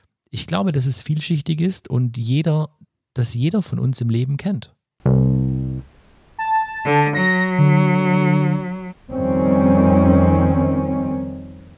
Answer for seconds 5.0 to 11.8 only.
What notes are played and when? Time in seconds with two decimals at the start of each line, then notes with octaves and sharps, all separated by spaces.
5.06 C2
6.39 A5
6.85 D3
7.15 F#3 A#6
7.59 D3
9.11 F2 D#3 G3 C4 C#4